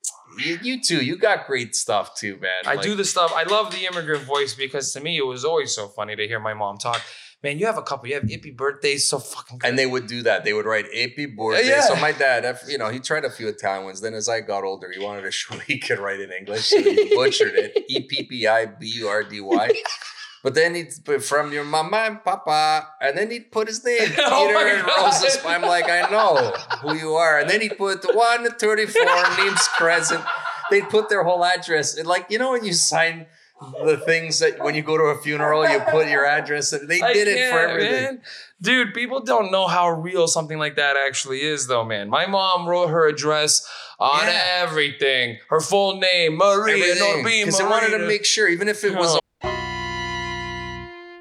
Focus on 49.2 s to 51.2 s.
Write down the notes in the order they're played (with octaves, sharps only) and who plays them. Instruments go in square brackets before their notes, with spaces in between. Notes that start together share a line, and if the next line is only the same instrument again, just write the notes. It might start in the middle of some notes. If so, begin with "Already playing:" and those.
[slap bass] B1 F2 [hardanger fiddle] F4 [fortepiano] F#4 D#5 C6 [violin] B5